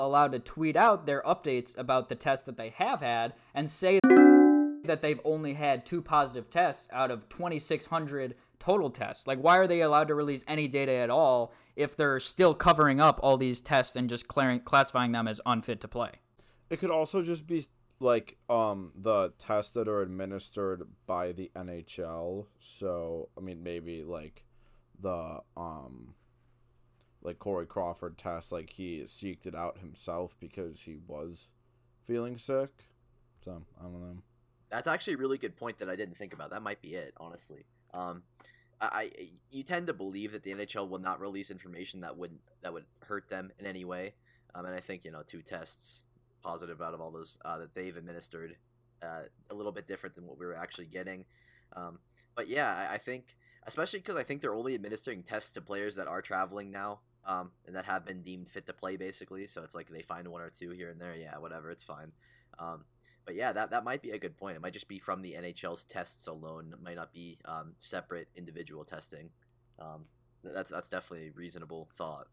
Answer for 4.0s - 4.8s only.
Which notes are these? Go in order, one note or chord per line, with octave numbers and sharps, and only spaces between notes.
C4
F#4
D4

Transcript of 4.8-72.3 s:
that they've only had two positive tests out of 2600 total tests? Like why are they allowed to release any data at all if they're still covering up all these tests and just clearing, classifying them as unfit to play? It could also just be like um the tests that are administered by the NHL. So I mean maybe like the um like Corey Crawford test, like he seeked it out himself because he was feeling sick. So I don't know. That's actually a really good point that I didn't think about. That might be it, honestly. Um, I, you tend to believe that the NHL will not release information that would that would hurt them in any way. Um, and I think you know two tests positive out of all those uh, that they've administered, uh, a little bit different than what we were actually getting. Um, but yeah, I, I think especially because I think they're only administering tests to players that are traveling now. Um, and that have been deemed fit to play, basically. So it's like they find one or two here and there. Yeah, whatever, it's fine. Um, but yeah, that, that might be a good point. It might just be from the NHL's tests alone. It might not be um, separate individual testing. Um, that's that's definitely a reasonable thought.